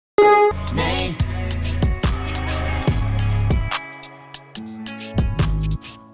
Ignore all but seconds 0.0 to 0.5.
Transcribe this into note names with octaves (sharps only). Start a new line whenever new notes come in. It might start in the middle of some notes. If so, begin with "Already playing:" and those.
G#4